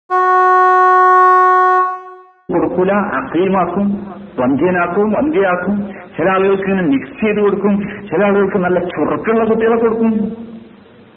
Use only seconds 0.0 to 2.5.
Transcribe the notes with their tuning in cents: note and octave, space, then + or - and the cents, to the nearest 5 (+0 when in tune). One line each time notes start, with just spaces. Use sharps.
F#4 -10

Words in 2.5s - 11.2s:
കൊടുക്കൂല അക്രീമാക്കും വന്ധ്യനാക്കും വന്ധ്യയാക്കും ചില ആളുകൾക്ക് ഇങ്ങനെ മിക്സ് ചെയ്ത് കൊടുക്കും. ചില ആളുകൾക്ക് നല്ല ചുറക്കുള്ള കുട്ടികളെ കൊടുക്കും.